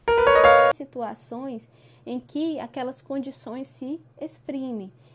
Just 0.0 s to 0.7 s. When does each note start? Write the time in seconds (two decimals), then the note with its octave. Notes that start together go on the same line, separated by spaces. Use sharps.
0.08 A#4
0.18 B4
0.27 C#5
0.35 D#5
0.44 C#5 F5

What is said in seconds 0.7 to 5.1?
situações em que aquelas condições se exprimem